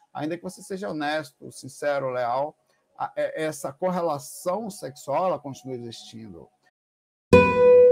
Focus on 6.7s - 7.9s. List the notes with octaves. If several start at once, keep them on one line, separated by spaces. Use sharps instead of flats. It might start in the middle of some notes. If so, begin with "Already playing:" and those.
B4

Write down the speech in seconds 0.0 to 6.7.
ainda que você seja honesto, sincero, leal é, essa correlação sexual ela continua existindo.